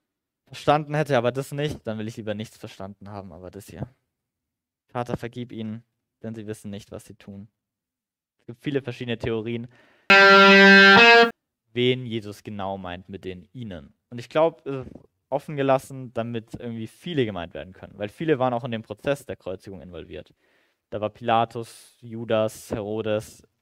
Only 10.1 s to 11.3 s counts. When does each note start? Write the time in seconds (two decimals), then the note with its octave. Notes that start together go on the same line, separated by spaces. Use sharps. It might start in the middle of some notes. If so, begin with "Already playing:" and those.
Already playing: G3
10.97 A#3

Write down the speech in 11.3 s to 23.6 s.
wen Jesus genau meint mit den ihnen. Und ich glaube, ist offen gelassen, damit irgendwie viele gemeint werden können, weil viele waren auch in dem Prozess der Kreuzigung involviert. Da war Pilatus, Judas, Herodes,